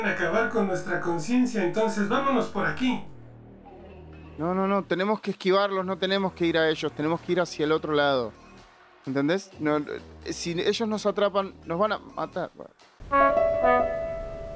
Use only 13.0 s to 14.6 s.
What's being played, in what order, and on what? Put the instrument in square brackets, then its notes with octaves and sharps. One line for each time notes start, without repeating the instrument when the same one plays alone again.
[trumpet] C#4
[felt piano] E5
D5
E5
D5
[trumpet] B3 [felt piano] E5
[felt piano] E5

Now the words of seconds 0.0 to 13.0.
acabar con nuestra conciencia, entonces vámonos por aquí. No, no, no, tenemos que esquivarlos, no tenemos que ir a ellos, tenemos que ir hacia el otro lado. ¿Entendés? No, si ellos nos atrapan, nos van a matar.